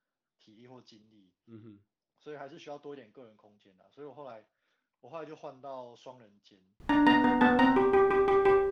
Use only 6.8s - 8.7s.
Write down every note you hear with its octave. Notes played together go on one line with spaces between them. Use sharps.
D4 A#5
B3 A#5
B3 A#5
B3 A5
C4 A#5
G4
G4
G4
G4
G4